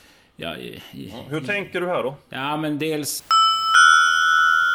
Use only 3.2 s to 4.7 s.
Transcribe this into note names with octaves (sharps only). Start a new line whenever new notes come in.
E6
F6 F#6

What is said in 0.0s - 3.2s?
Ja, Hur tänker du här då? Ja, men dels...